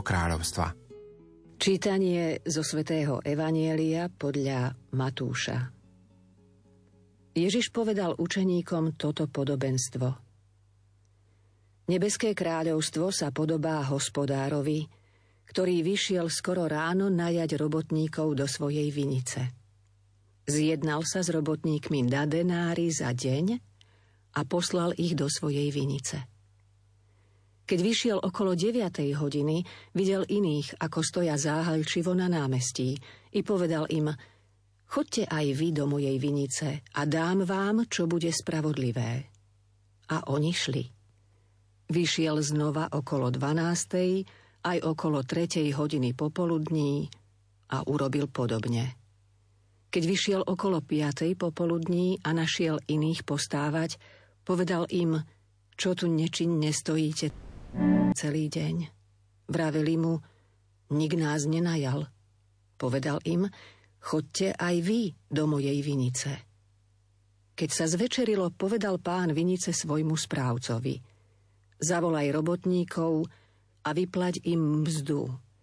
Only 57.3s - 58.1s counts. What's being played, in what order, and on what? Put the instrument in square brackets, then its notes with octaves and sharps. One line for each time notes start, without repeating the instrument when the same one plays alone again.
[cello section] B2 F#3 A3 D4